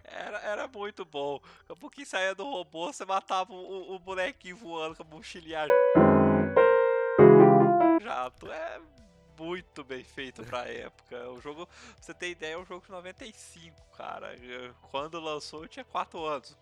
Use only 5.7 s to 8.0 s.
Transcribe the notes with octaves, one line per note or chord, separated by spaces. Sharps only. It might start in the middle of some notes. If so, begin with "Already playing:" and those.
Already playing: B4 C#5
F#2 D#3 G#3 C4
A#4 C5
C#3 E3 G#3 F#4 G#4
F4 G4
F4
E4